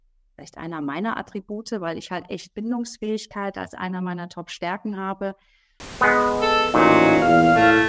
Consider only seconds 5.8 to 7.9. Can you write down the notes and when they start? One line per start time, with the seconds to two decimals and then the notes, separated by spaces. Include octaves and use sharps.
6.01 G#3 B3
6.42 A4
6.74 A1 A#2 F#3 D#4
7.22 E2 F5
7.56 A2 A3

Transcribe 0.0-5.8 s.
vielleicht einer meiner Attribute, weil ich halt echt Bindungsfähigkeit als einer meiner Top-Stärken habe.